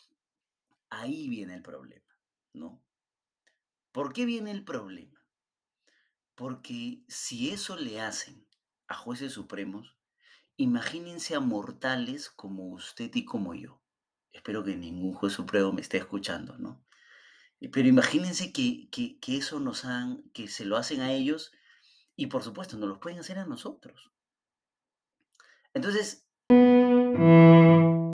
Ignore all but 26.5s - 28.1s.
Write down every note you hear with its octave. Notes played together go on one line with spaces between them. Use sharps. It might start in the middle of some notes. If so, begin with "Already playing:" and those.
Already playing: B3
E3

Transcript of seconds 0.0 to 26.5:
Ahí viene el problema, ¿no? ¿Por qué viene el problema? Porque si eso le hacen a jueces supremos, imagínense a mortales como usted y como yo. Espero que ningún juez supremo me esté escuchando, ¿no? Eh, pero imagínense que, que, eso nos han, que se lo hacen a ellos y por supuesto nos lo pueden hacer a nosotros. Entonces,